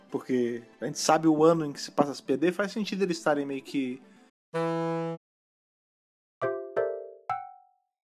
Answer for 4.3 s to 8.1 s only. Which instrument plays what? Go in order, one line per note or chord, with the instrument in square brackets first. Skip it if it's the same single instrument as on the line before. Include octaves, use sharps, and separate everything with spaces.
[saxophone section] E3
[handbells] F4 G4 C5 E5 D6
G4 A4 A#4 C5 D5 E5
F#5 G5 E6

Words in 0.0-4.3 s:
Porque a gente sabe o ano em que se passa as PD, faz sentido eles estarem meio que